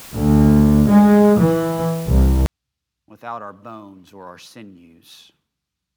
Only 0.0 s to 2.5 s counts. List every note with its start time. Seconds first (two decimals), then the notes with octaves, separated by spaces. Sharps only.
0.14 D2
0.89 G#3
1.39 E3
2.07 C2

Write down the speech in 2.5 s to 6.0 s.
without our bones or our sinews.